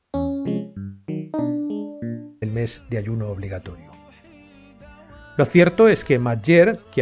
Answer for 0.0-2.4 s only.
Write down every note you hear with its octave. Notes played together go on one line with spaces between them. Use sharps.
E2 C#4
C3 F3 G#3
G2
D#3 F#3
D#4
B2 D4
G#3
A#2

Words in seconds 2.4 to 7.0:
el mes de ayuno obligatorio. Lo cierto es que Mathieu, que